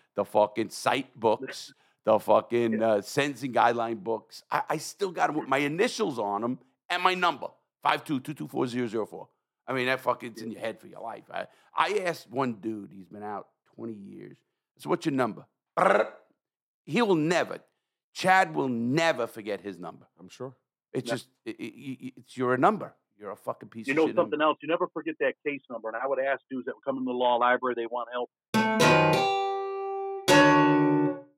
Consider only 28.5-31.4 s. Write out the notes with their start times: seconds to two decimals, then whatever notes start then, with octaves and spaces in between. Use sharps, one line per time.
28.54 A3
28.80 F#2 D#3 F3 B4
29.13 G4
30.28 D3 D#3 F#4 C#5 A5